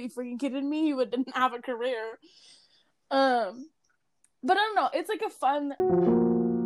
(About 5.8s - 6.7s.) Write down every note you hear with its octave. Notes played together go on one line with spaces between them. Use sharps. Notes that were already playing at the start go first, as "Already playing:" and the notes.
Already playing: F#4
F3
A#3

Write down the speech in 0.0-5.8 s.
you freaking kidding me? You would didn't have a career. Um, but I don't know. It's like a fun